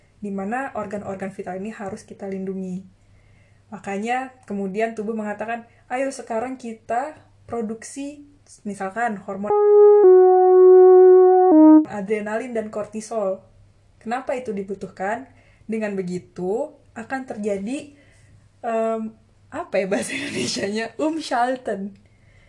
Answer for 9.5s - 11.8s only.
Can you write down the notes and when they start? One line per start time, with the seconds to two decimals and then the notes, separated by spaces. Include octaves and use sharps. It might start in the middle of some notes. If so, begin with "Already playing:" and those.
Already playing: G#4
10.04 F#4
11.52 D#4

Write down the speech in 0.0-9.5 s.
di mana organ-organ vital ini harus kita lindungi Makanya kemudian tubuh mengatakan, ayo sekarang kita produksi misalkan hormon